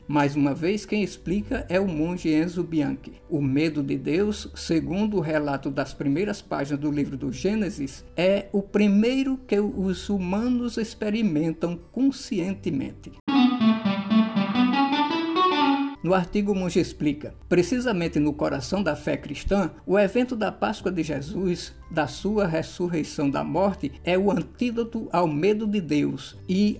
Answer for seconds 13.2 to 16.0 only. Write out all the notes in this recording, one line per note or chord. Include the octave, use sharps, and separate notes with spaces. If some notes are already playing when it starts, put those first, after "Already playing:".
C#4
B3
A3
G3
A3
G3
B3
C#4
D4
E4
F#4
D4
C#4